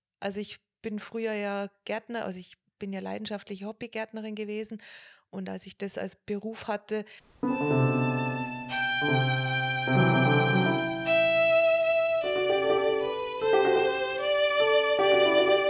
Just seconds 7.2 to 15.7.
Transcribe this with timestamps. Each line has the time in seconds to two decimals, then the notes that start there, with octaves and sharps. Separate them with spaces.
7.43 B3
7.50 C4 A5
7.61 D3
7.70 C3
7.79 B2
7.90 B2
8.69 G5
9.01 D3
9.08 C3
9.47 G5
9.87 C3
9.95 F#3
10.00 E3
10.13 C3
10.26 D3
10.39 D3
10.53 F#3
10.66 E4
11.06 E5
11.84 E5
12.23 F#4 D5
12.36 F#4
12.50 G4
12.62 A4
12.70 G4
12.77 A4
13.02 B4
13.41 A4 C5
13.53 G4
13.65 F#4
13.76 G4
14.20 D5
14.60 A4
14.99 G4 D5
15.12 F#4
15.25 E4
15.38 F#4
15.48 G4